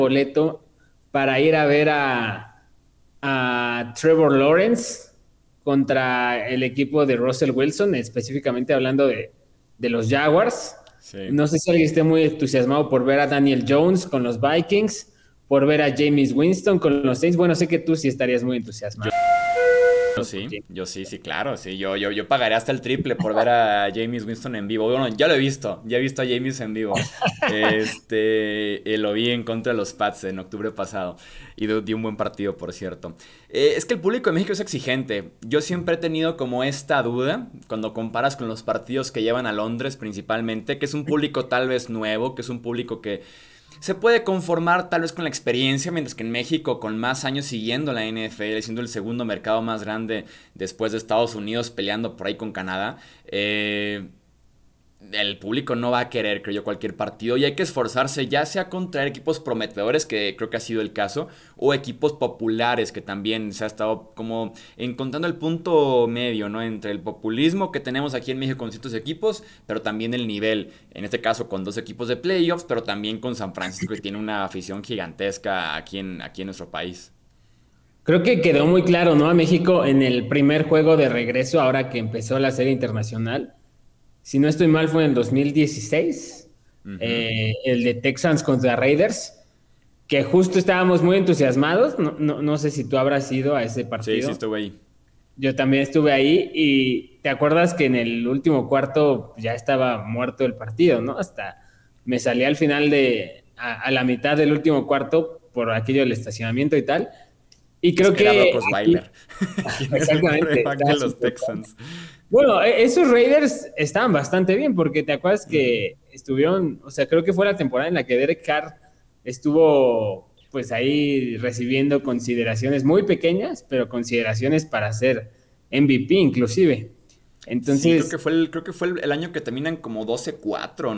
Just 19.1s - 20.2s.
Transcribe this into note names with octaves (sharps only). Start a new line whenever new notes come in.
F5
B4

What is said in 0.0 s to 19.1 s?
boleto para ir a ver a, Trevor Lawrence contra el equipo de Russell Wilson, específicamente hablando de, los Jaguars. No sé si alguien esté muy entusiasmado por ver a Daniel Jones con los Vikings por ver a James Winston con los Saints. Bueno, sé que tú sí estarías muy entusiasmado.